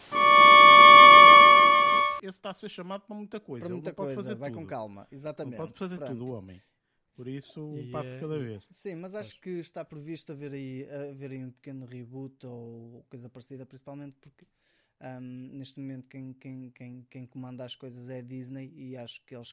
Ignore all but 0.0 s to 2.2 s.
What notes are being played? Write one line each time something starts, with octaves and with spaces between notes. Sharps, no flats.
D5 C#6